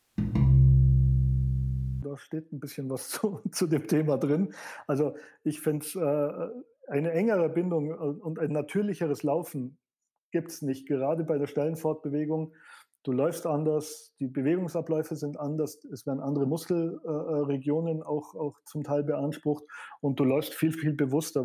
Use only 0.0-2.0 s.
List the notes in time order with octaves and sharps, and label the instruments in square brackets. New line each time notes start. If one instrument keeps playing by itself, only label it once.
[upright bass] A#1
C2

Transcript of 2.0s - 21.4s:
da steht ein bisschen was zu, zu dem Thema drin. Also ich finde äh, eine engere Bindung und ein natürlicheres Laufen gibt es nicht. Gerade bei der Stellenfortbewegung du läufst anders, die Bewegungsabläufe sind anders, es werden andere Muskelregionen äh, auch, auch zum Teil beansprucht und du läufst viel, viel bewusster,